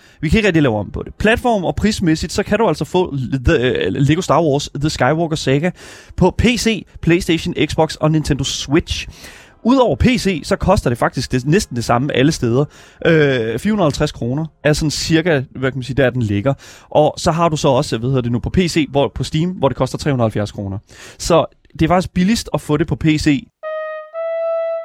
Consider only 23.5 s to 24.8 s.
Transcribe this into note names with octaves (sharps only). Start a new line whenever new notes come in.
D#5
E5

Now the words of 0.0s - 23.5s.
Vi kan ikke rigtig lave om på det. Platform og prismæssigt, så kan du altså få the, uh, Lego Star Wars The Skywalker Saga på PC, PlayStation, Xbox og Nintendo Switch. Udover PC, så koster det faktisk det, næsten det samme alle steder. Øh, 450 kroner er sådan cirka, hvad kan man sige, der den ligger. Og så har du så også, hvad hedder det nu, på PC, hvor, på Steam, hvor det koster 370 kroner. Så det er faktisk billigst at få det på PC,